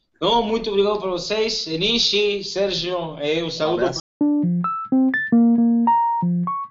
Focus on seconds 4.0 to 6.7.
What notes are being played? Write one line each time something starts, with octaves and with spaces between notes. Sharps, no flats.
D4
F3
E6
C4
A6
A#3
A#3
A#5
F3
C#6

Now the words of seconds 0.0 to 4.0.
Não, muito obrigado para vocês, Nishi, Sérgio, eu saúdo abraço.